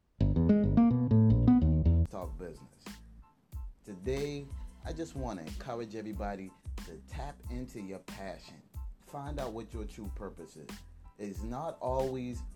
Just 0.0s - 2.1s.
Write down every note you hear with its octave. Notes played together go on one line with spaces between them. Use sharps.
G1
E2
G#3
G1
A#3
B2
A2
A#1
B3
D#2
E2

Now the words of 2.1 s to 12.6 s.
talk business. Today, I just want to encourage everybody to tap into your passion. Find out what your true purpose is. It's not always